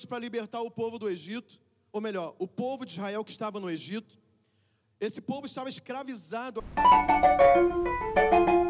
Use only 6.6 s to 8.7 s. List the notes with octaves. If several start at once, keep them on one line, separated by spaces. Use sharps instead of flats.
D4 A5
B5
D4 F#5 A5
D4 F#5 A5
D4 D5 F#5
B4 C#5 F5
F4
F4
B4
A4
A4 D5 F#5
F4 F5 G#5
F4 F5 G#5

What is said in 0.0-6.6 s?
para libertar o povo do Egito, ou melhor, o povo de Israel que estava no Egito. Esse povo estava escravizado